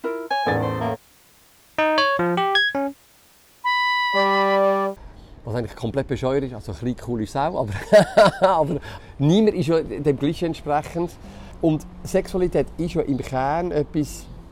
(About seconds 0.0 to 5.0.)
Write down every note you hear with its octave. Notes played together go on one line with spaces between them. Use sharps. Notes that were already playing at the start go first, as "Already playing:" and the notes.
E4 F4 A#4
C#5 G#5
A1 E2 G#2 D3 D#3 A4 A6
C5
A2 A#3
D#4
C#5
F3
G4
G#6
C#4
B5
G3 D5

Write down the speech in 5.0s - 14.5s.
Was eigentlich komplett bescheuert ist, also ein bisschen cool ist es auch, aber, aber niemand ist ja dem Gleichen entsprechend. Und Sexualität ist ja im Kern etwas